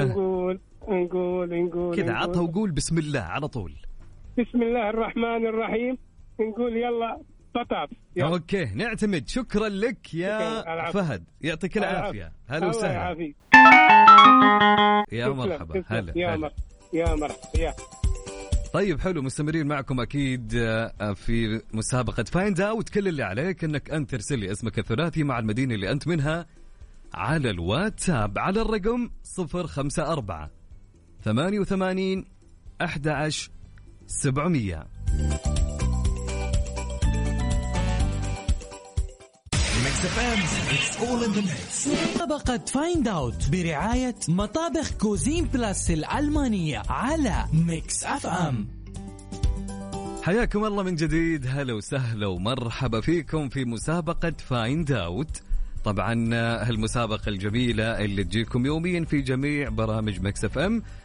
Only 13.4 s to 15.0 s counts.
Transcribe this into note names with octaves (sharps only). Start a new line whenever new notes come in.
C4 A5
E5
D#4 F#5
G#3 A5
G#3 E6
C#6
C4 D#6
G#3
G#3
G#3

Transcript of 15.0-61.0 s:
يا مرحبا. هلا يا. مرحبا يا مرحبا يا طيب حلو مستمرين معكم أكيد آه، في مسابقة Find Out كل اللي عليك إنك أنت ترسل لي اسمك الثلاثي مع المدينة اللي أنت منها على الواتساب على الرقم 054 88 11 700 مسابقة Find Out برعاية مطابخ Cuisine Plus الألمانية على Mix F M حياكم الله من جديد هلا وسهلا ومرحبا فيكم في مسابقة Find Out طبعا آه، هالمسابقة الجميلة اللي تجيكم يوميا في جميع برامج Mix FM